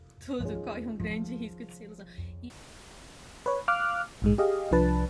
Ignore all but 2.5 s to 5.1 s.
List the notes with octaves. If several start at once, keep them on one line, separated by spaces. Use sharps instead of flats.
B4 C#5
F5 D6 F6 F#6
A#1 G#2 G#3
G4 G#4 D#5 F5
C2 F3 D4 B4 A5